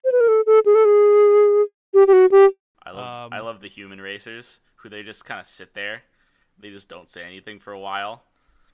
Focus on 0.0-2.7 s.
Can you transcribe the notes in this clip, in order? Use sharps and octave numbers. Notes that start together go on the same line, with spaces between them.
C5
B4
A#4
A4
A4
G#4
A4
G#4
G4
G4
F#4
G4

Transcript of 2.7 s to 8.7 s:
I love Um, I love the human racers who they just kind of sit there, they just don't say anything for a while,